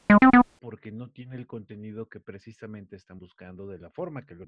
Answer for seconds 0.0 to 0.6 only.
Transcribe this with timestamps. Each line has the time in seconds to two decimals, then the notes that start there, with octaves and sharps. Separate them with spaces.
0.10 G#3
0.22 C4
0.33 B3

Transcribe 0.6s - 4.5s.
porque no tiene el contenido que precisamente están buscando de la forma que lo están